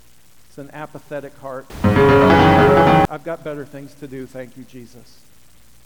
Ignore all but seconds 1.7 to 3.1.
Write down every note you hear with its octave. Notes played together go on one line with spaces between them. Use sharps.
G#2
C#3
C#3
F#2
E3
D#3
C#3
F#3
E3
D#3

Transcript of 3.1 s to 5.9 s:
I've got better things to do, thank you, Jesus.